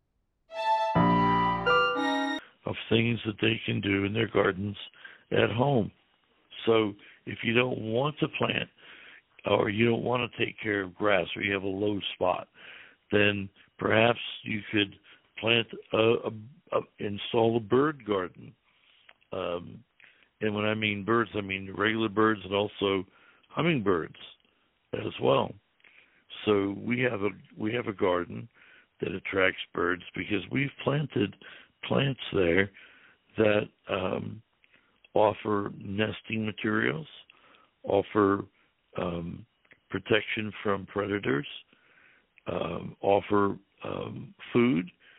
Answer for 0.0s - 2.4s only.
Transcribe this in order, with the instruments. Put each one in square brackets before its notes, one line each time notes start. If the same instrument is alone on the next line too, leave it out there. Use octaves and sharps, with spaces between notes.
[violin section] E5 A5
[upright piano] A#1 [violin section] G4 [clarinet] B5
[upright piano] B4 D6 [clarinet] F6
[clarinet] C#4 [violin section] D#4 A#6